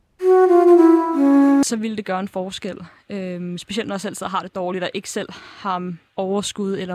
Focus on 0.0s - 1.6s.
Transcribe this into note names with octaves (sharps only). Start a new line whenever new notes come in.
F#4
F4
F4
E4
C#4